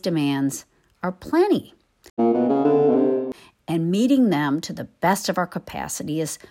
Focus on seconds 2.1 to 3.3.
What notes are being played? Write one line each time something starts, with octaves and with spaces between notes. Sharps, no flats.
A#2
B2
C#3
D3
B2
C3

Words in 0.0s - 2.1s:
demands are plenty